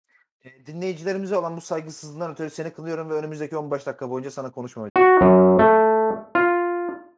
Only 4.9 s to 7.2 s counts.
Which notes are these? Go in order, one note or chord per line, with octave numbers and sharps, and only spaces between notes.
F#4
F#2
A3
F4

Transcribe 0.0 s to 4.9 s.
E, dinleyicilerimize olan bu saygısızlığından ötürü seni kınıyorum ve önümüzdeki 15 dakika boyunca sana konuşmama